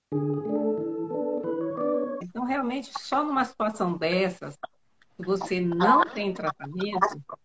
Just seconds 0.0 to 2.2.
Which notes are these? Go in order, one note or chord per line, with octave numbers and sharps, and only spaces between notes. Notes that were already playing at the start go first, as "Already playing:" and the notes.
D3 G#4
G#4
A3 D4
A4
E3
B3 D4
A4
E3 B4
C#5
B3 D4 D5
C#5